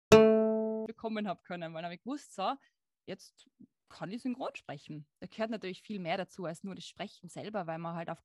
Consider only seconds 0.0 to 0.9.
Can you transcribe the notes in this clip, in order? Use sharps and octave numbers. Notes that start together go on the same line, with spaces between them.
A3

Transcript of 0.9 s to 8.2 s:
bekommen habe können, weil ich gewusst so, jetzt kann ich synchron sprechen. Da gehört natürlich viel mehr dazu als nur das Sprechen selber, weil man halt auf